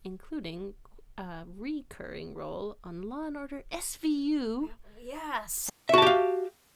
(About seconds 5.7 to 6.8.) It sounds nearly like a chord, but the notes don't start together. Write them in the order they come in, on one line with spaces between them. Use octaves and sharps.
E5 F#4 A5 G4 F5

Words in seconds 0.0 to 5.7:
including a recurring role on Law and Order SVU Yes.